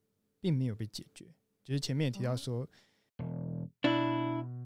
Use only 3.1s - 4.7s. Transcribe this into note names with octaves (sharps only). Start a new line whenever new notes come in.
E1
B2 D4 E4